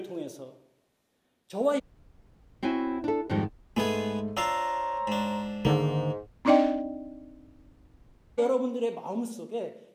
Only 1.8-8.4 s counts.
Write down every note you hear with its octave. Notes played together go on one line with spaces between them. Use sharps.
C4 E4 F#4 C#5 G#5
D4 A4
F2 G#2 D#3 F3 G3
G#2 G#3 A3 B3 G#4
D4 F4 C5 C#5 F5 A#5 E6
G#2 D4
G#2 D3 D#3 A#3
C4 D4 D#4 D5 D#5 G5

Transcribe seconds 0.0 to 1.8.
통해서 저와